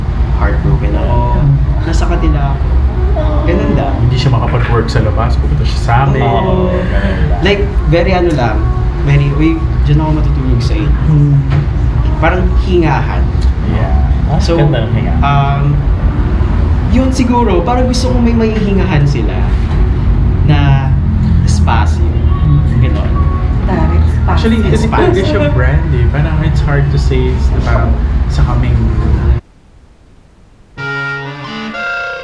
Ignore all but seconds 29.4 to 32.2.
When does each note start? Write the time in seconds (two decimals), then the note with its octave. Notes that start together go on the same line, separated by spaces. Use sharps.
30.78 C#3 A#4
31.25 D4
31.44 A3 C6
31.74 C5 C#5 F5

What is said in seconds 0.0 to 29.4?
heartbroken ako, nasa kanila ako. Ganun lang. Hindi siya makapag-work sa labas, pupunta siya sa amin. Oo, ganun lang. Like, very ano lang, very, uy, dyan ako matutulog sa inyo. Hmm. Parang hingahan. Yeah. Ah, So, ganda ng hinga. um, yun siguro, parang gusto kong may mahihingahan sila na espasyo. Ganon. Direct. Actually, hindi kasi fast. siya brand eh. Parang it's hard to say is na parang